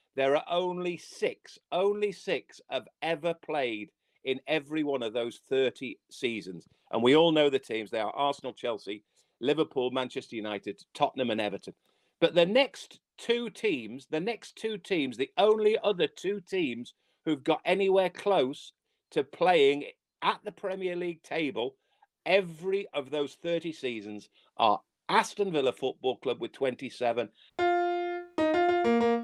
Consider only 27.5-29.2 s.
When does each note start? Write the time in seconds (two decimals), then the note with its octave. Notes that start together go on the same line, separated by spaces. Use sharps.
27.59 F4
28.38 D#4
28.54 F4
28.68 F4
28.84 A#3
29.01 A#3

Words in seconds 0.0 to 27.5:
There are only six, only six have ever played in every one of those 30 seasons. And we all know the teams. They are Arsenal, Chelsea, Liverpool, Manchester United, Tottenham, and Everton. But the next two teams, the next two teams, the only other two teams who've got anywhere close to playing at the Premier League table every of those 30 seasons are Aston Villa Football Club with 27,